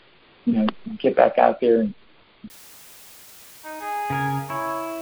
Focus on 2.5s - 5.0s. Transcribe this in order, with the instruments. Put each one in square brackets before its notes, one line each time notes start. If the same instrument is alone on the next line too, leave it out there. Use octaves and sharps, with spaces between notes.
[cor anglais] D#4
G#4
[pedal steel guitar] C#3 A#4 G#5
[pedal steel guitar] E4 [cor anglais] C#5